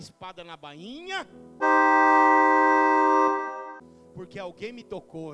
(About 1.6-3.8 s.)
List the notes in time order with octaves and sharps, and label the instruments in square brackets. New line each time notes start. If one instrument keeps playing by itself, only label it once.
[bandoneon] D#4 G4 C5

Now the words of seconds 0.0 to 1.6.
espada na bainha,